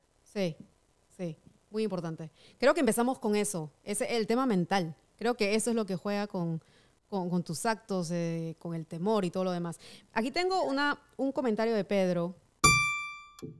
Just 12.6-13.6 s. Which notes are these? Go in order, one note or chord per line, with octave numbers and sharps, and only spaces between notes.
D6